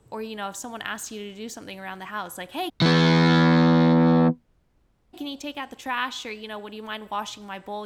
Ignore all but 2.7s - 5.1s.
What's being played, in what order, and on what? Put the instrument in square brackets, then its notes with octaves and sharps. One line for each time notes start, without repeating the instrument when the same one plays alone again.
[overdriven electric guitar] E3 B3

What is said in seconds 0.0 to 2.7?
or you know if someone asks you to do something around the house like hey